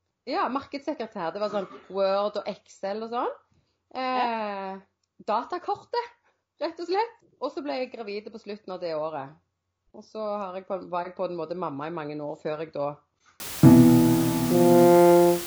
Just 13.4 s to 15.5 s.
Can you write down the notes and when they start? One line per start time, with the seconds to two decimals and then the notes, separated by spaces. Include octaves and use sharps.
13.63 C2 B2 E3
14.52 F3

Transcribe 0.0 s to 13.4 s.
Ja, markedssekretær. Det var sånn Word og Excel og sånn. Eh, datakortet, rett og slett. Og så ble jeg gravid på slutten av det året. Og så jeg på, var jeg på en måte mamma i mange år før jeg da